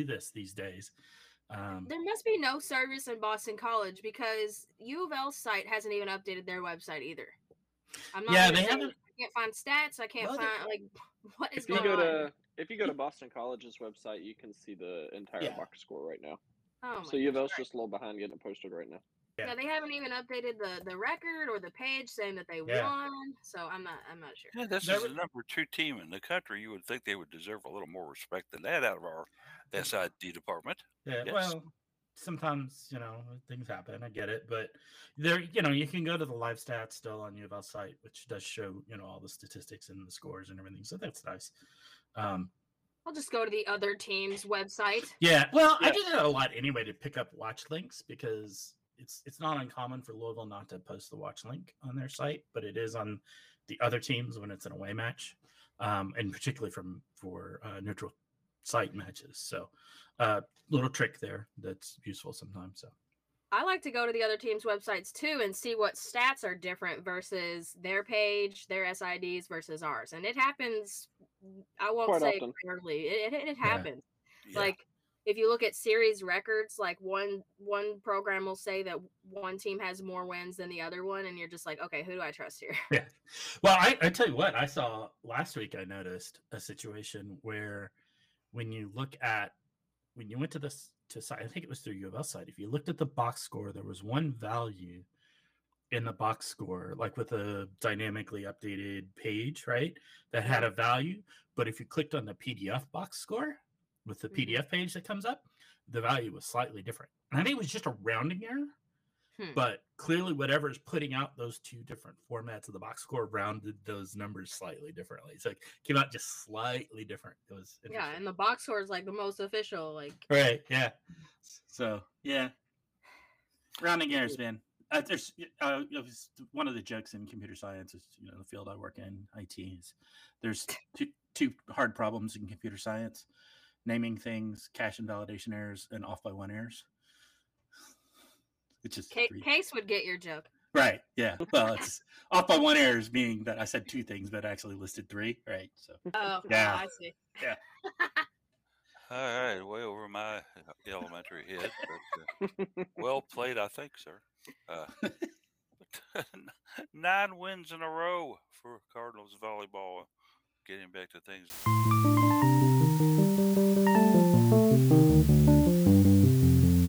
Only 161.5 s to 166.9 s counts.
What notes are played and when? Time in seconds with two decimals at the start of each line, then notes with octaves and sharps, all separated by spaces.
161.66 A2 C6
161.85 A2
161.91 D6
162.05 D4
162.17 C6
162.23 D4
162.31 A5
162.42 C3 A#5
162.62 C3
162.81 D#3
163.00 D#3
163.18 G3
163.38 G3
163.56 G3
163.76 G3
163.87 A#5
163.95 A3 A5
164.14 F3
164.34 A#2
164.52 A3
164.71 C3
164.90 D#3
165.09 D2
165.29 D2
165.48 D4
165.66 F3
165.86 G2
166.05 G2
166.23 C3
166.42 F2
166.63 F2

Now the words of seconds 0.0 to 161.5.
this these days. Um, There must be no service in Boston College because U of L's site hasn't even updated their website either. I'm not Yeah, they haven't- I can't find stats. I can't Well, find like what is If you going go on. to if you go to Boston College's website, you can see the entire Yeah. box score right now. oh my so U of. L's just a little behind getting it posted right now. Yeah, they haven't even updated the the record or the page saying that they Yeah. won. So I'm not I'm not sure. Yeah, this There is the number two team in the country. You would think they would deserve a little more respect than that out of our SID department. Yeah, Yes. well, sometimes you know things happen. I get it, but there, you know, you can go to the live stats still on U of L site, which does show you know all the statistics and the scores and everything. So that's nice. Um, I'll just go to the other team's website. yeah, well, I do that a lot anyway to pick up watch links because it's it's not uncommon for Louisville not to post the watch link on their site, but it is on the other teams when it's an away match, um, and particularly from for uh, neutral site matches. So, uh, little trick there that's useful sometimes. So. I like to go to the other team's websites too and see what stats are different versus their page, their SIDs versus ours. And it happens I won't Quite say often. rarely. It, it, it happens. Yeah. Like if you look at series records, like one one program will say that one team has more wins than the other one, and you're just like, okay, who do I trust here? Yeah. Well, I, I tell you what, I saw last week, I noticed a situation where when you look at, when you went to this, to site, I think it was through U of L site, if you looked at the box score, there was one value in the box score, like with a dynamically updated page, right? That had a value. But if you clicked on the PDF box score with the Mhm. PDF page that comes up, the value was slightly different. And I think it was just a rounding error Hmm. but clearly whatever is putting out those two different formats of the box score rounded those numbers slightly differently so it came out just slightly different it was yeah, and the box score is like the most official. Like right yeah so yeah rounding errors man uh, there's uh, one of the jokes in computer science is you know the field i work in it is there's two, two hard problems in computer science naming things cache invalidation errors and off by one errors it's just Ca- Case would get your joke. Right. Yeah. Well, it's off by one errors, meaning that I said two things, but I actually listed three. Right. So Oh, Yeah. I see. Yeah. All right, way over my uh, elementary head. But, uh, well played, I think, sir. Uh, nine wins in a row for Cardinals volleyball. Getting back to things